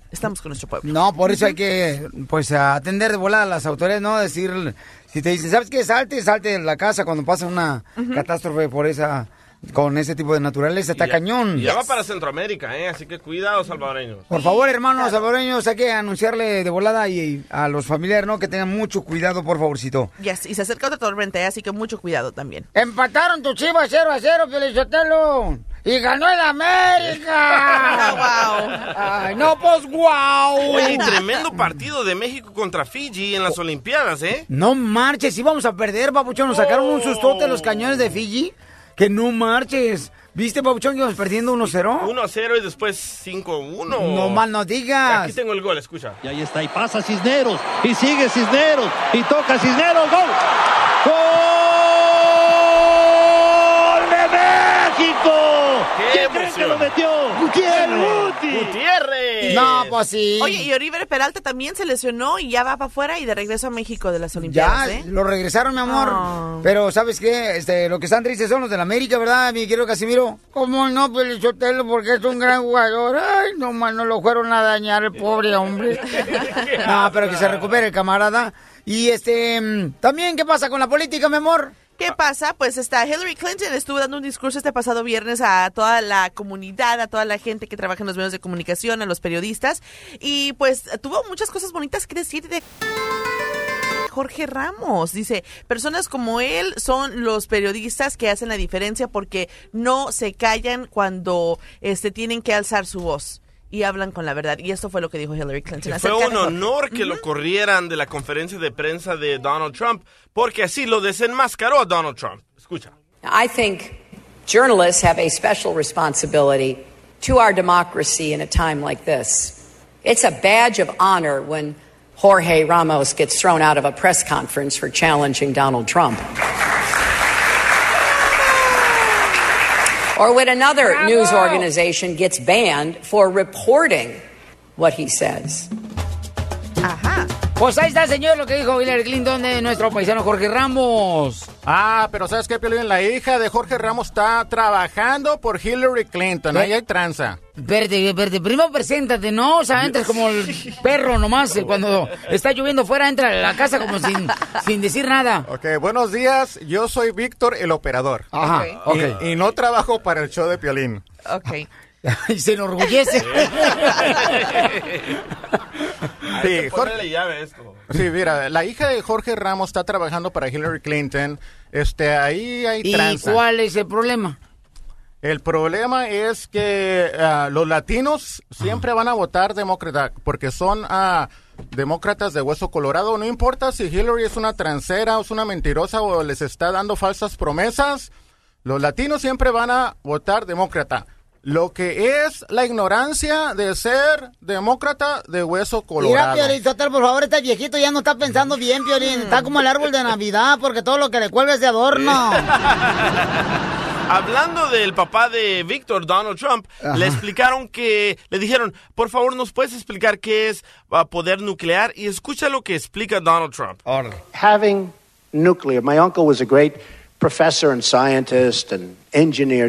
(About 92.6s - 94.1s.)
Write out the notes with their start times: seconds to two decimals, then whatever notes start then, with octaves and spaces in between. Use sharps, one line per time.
92.81 A4
92.96 C5
93.11 C5
93.25 B4
93.39 D5
93.54 D5
93.68 C5
93.83 C5
93.91 A4